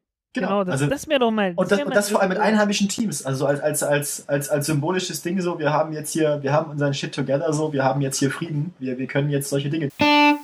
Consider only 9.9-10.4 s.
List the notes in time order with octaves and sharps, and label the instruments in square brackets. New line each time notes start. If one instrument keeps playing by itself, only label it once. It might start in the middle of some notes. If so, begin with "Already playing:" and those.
[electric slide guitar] D4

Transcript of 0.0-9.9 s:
Genau, das, also, das wäre doch mal. und das, und das vor allem mit einheimischen Teams. Also als, als, als, als, als symbolisches Ding so, wir haben jetzt hier, wir haben unseren Shit together so, wir haben jetzt hier Frieden, wir, wir können jetzt solche Dinge